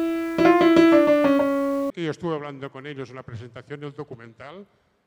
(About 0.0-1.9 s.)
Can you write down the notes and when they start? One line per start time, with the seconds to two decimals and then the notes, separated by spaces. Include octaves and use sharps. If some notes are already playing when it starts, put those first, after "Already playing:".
Already playing: E4
0.38 E4
0.45 F4
0.61 E4
0.76 E4
0.92 D4
1.07 D4
1.24 C#4
1.39 C#4